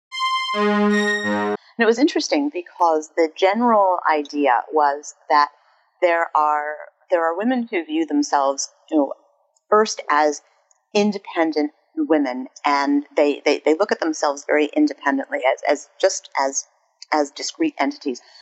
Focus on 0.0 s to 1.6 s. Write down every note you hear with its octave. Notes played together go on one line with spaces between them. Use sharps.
C6
G#3
A#6
G#2